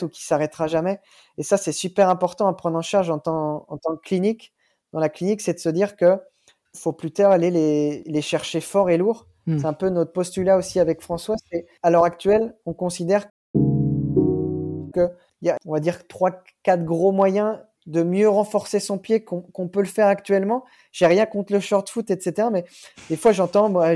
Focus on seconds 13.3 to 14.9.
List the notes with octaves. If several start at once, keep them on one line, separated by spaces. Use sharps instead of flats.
D#2 C#3 G#3
F#2 D#3 F#3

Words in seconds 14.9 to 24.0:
que il y a, on va dire trois, quatre gros moyens de mieux renforcer son pied qu'on peut le faire actuellement. J'ai rien contre le short foot, etc. Mais des fois, j'entends, moi,